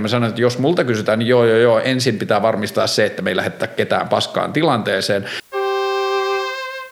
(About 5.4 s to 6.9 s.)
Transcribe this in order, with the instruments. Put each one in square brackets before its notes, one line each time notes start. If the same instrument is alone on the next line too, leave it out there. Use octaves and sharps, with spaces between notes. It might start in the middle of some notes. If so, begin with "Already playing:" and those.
[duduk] G4 [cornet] C5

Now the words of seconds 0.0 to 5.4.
Mä sanoin, että jos multa kysytään, niin joo, joo, joo, ensin pitää varmistaa se, että me ei lähettää ketään paskaan tilanteeseen.